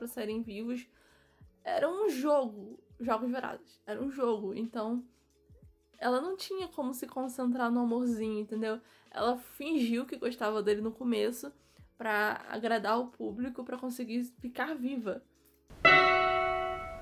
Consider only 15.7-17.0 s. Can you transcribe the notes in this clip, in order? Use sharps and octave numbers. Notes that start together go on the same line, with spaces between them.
F#4 E5